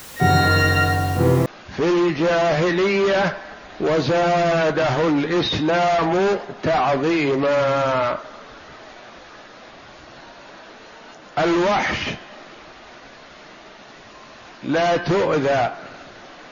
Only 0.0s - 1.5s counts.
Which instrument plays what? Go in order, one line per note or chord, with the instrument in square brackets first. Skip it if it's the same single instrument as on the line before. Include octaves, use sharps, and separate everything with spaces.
[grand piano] F#1 F#5 [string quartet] D#3 F6 A#6
[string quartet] C3 E3 F3